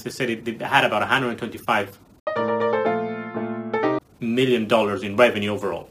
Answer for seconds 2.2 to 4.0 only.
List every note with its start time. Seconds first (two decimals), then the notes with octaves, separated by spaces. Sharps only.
2.27 D#5
2.36 A2 A#4 D5
2.39 A3
2.48 A#4 D5
2.60 A#4 D5
2.73 A4 C5
2.85 A#2 F3 A3 F4 A4
3.34 A#2 A3
3.73 A4
3.83 C3 D#4 G4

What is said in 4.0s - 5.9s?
million dollars in revenue overall.